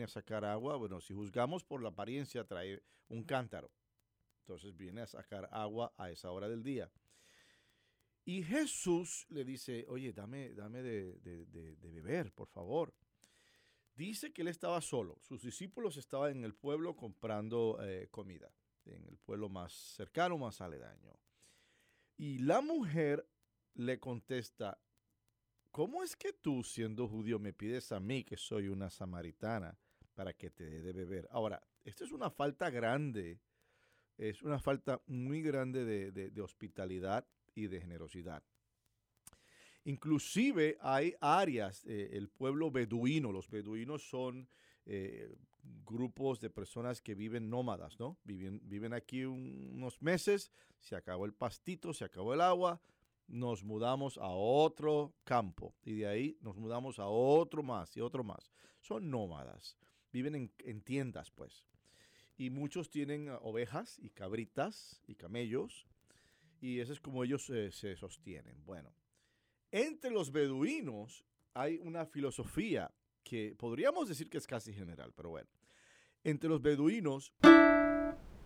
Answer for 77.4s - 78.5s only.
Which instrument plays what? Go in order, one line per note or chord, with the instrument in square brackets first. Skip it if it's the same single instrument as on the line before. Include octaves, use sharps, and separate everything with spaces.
[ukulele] D4 E4 E5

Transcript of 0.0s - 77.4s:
a sacar agua? Bueno, si juzgamos por la apariencia, trae un cántaro. Entonces viene a sacar agua a esa hora del día. Y Jesús le dice, oye, dame, dame de, beber, por favor. Dice que él estaba solo. Sus discípulos estaban en el pueblo comprando eh, comida, en el pueblo más cercano, más aledaño. Y la mujer le contesta, ¿cómo es que tú, siendo judío, me pides a mí, que soy una samaritana, para que te dé de beber? Ahora, esto es una falta grande, es una falta muy grande de, hospitalidad y de generosidad. Inclusive hay áreas, eh, el pueblo beduino, los beduinos son eh, grupos de personas que viven nómadas, ¿no? Viven, viven aquí unos meses, se acabó el pastito, se acabó el agua, nos mudamos a otro campo y de ahí nos mudamos a otro más y otro más. Son nómadas, viven en, tiendas, pues. Y muchos tienen ah, ovejas y cabritas y camellos y eso es como ellos eh, se sostienen. Bueno, entre los beduinos hay una filosofía que podríamos decir que es casi general, pero bueno. Entre los beduinos,